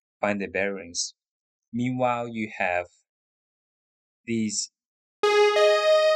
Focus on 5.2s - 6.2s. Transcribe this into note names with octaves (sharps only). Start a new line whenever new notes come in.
G#4
D#5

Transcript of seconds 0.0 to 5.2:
find their bearings. Meanwhile, you have these